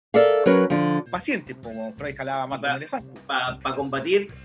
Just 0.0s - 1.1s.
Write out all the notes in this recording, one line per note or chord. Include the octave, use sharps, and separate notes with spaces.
A4 A#4 D5 E5 F5
F#3 C#4 A#4 B4
D3 F3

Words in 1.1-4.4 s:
pacientes, weón. Freud jalaba más elefante. Para combatir,